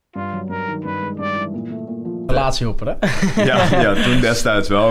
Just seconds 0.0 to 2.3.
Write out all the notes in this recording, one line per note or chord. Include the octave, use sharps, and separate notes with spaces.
G2 F4
F#3
G2 A#4
D#3
G2 B4
G#3
G2 D5
E3
A#2
A3
A#2
F3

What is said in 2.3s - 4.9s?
Relatiehopper, hè? Ja, ja, toen destijds wel.